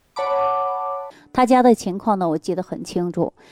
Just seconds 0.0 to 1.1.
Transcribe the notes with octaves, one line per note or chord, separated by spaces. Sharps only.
C#5 F#5 A5 B5 D6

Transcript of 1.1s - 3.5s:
他家的情况呢，我记得很清楚。